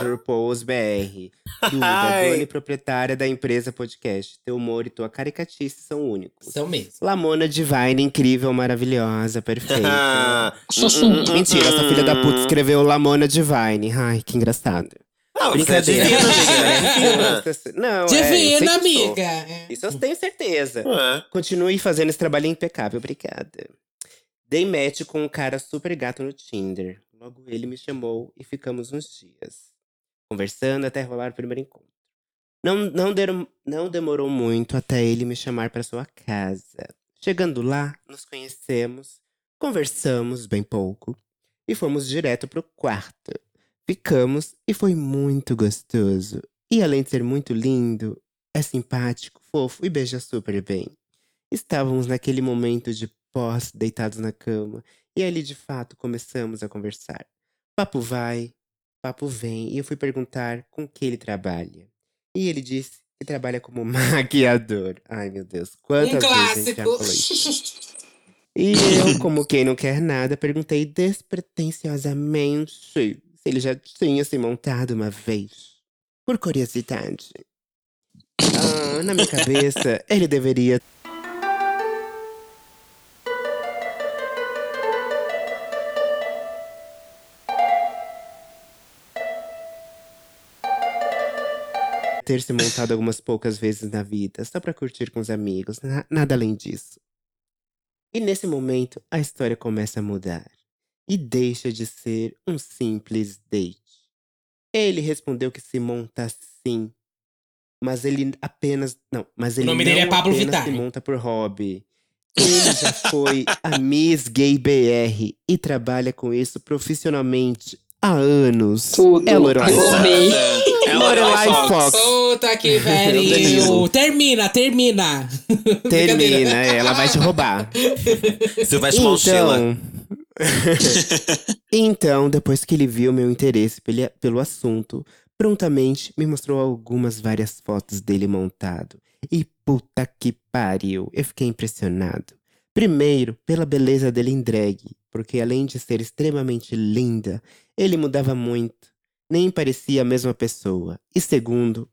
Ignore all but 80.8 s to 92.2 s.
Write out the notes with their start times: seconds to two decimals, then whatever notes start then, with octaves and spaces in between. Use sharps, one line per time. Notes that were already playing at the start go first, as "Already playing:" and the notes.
81.05 E4
81.24 F4
81.42 G4
81.60 G4
81.79 A4
83.26 B4
83.45 D5
83.63 F5
83.82 E5
84.00 D5
84.18 C5
84.37 B4
84.56 D5
84.74 C5
84.83 A4
84.92 B4
85.11 D5
85.29 E5
85.47 E5
85.72 D5
85.96 D5
86.21 E5
87.49 G5
87.59 F5
87.68 E5
89.16 E5
90.64 G5
90.82 F5
91.01 D5
91.12 E5
91.19 D5
91.37 D5
91.74 G5
91.93 F5
92.03 E5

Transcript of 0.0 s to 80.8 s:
de RuPaul's BR. Duda, Ai. dona e proprietária da empresa podcast. Teu humor e tua caricatice são únicos. São mesmo. Lamona Divine, incrível, maravilhosa, perfeita. Mentira, essa filha da puta escreveu Lamona Divine. Ai, que engraçado. Não, você é Brincadeira. divina, amiga. é divina. Não, é, Divina, sou. amiga. É. Isso eu tenho certeza. É. Continue fazendo esse trabalho impecável, obrigada. Dei match com um cara super gato no Tinder. Logo ele me chamou e ficamos uns dias. Conversando até rolar o primeiro encontro. Não, não, deram- não demorou muito até ele me chamar para sua casa. Chegando lá, nos conhecemos, conversamos bem pouco e fomos direto pro quarto. Ficamos e foi muito gostoso. E além de ser muito lindo, é simpático, fofo e beija super bem. Estávamos naquele momento de pós, deitados na cama, e ali de fato começamos a conversar. Papo vai, papo vem, e eu fui perguntar com que ele trabalha. E ele disse que trabalha como maquiador. Ai meu Deus, Um quantas vezes a gente já clássico. falou isso? E eu, como quem não quer nada, perguntei despretensiosamente se ele já tinha se montado uma vez. Por curiosidade. Ah, na minha cabeça, ele deveria